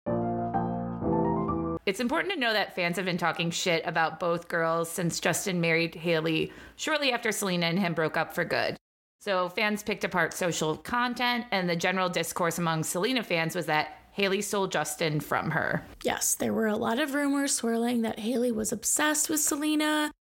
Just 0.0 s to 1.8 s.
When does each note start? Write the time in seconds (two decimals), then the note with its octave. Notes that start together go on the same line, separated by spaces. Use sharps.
0.06 A#1 A#2 F3 D5
0.22 F5
0.38 F5
0.54 A#1 A#2 F3 G5
1.01 F1 E2 C3 E3
1.12 A5
1.25 A#5
1.36 C6
1.48 E2 E3 D6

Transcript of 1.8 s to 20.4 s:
It's important to know that fans have been talking shit about both girls since Justin married Hailey shortly after Selena and him broke up for good. So, fans picked apart social content, and the general discourse among Selena fans was that Hailey stole Justin from her. Yes, there were a lot of rumors swirling that Hailey was obsessed with Selena